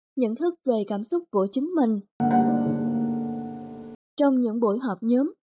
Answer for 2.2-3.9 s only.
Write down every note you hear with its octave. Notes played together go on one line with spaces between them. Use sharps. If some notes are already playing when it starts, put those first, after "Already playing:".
Already playing: D3 A#3 F#5
G3 F#5
D4
D3
A#3